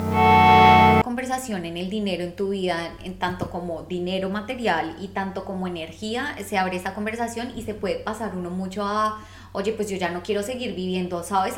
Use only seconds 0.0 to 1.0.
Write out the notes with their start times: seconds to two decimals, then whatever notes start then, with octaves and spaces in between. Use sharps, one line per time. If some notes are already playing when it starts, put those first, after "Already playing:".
Already playing: F#2 D#3 A3
0.14 F#4 A4